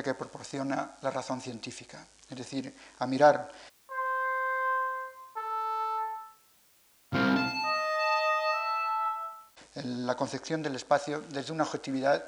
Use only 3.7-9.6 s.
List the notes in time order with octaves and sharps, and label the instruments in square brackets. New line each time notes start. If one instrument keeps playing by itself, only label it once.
[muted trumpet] C5
A4
[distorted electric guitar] C2 C4 [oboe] F5
[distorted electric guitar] A5
[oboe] D#5
E5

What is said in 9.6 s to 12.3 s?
la concepción del espacio desde una objetividad